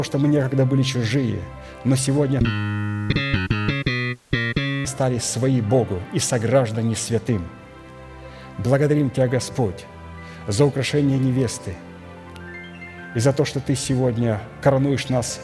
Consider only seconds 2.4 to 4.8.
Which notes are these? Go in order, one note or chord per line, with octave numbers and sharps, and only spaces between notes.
A#2
G#2
B2
C#3
F#2
G#2
C#3
B2
A#2
C#3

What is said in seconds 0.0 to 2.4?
что мы некогда были чужие, но сегодня